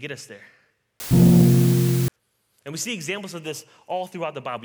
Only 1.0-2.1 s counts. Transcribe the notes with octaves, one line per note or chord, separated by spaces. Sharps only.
C3 F3 A#3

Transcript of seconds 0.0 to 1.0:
get us there.